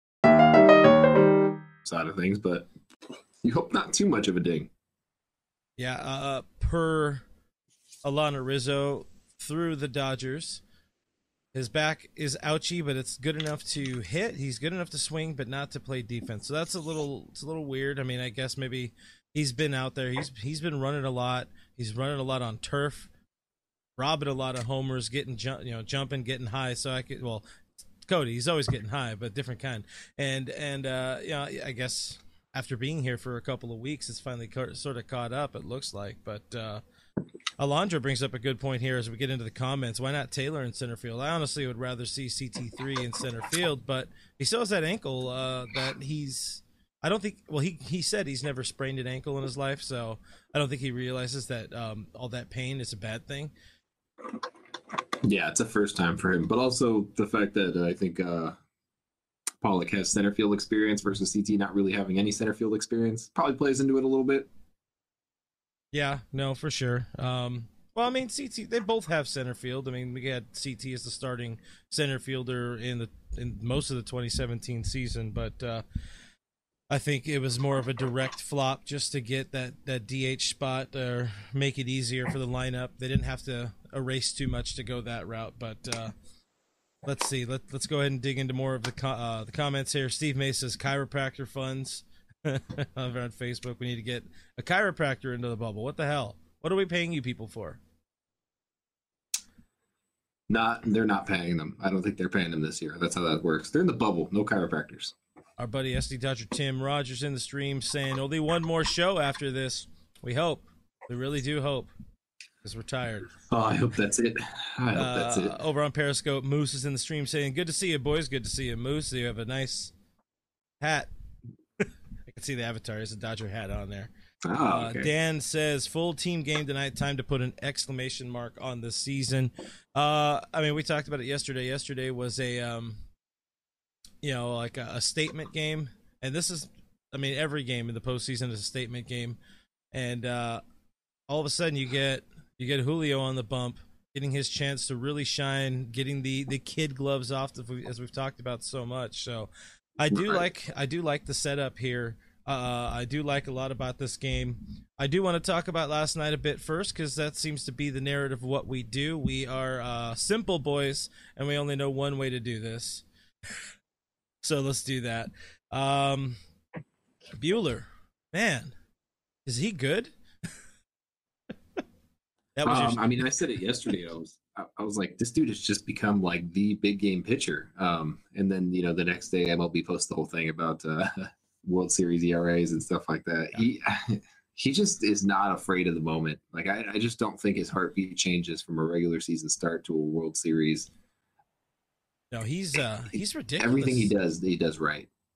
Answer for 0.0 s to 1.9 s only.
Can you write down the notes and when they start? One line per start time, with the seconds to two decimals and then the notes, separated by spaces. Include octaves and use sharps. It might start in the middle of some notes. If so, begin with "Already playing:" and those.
0.24 D#2 E5
0.39 F5
0.53 D#3 G3 E5
0.69 D#5
0.84 D#2 C#5
1.04 C5
1.14 D#3 G3